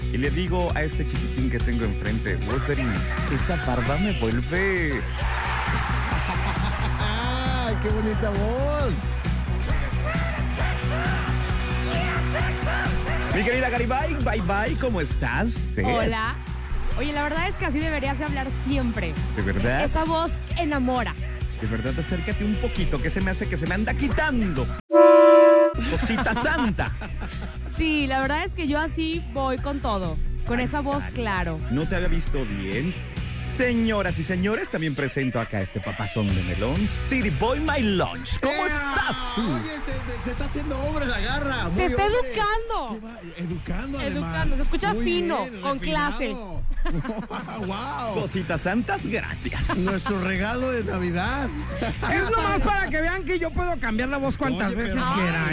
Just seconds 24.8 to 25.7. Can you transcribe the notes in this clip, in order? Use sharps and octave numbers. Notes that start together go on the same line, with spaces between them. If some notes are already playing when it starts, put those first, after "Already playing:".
E4 F4 D5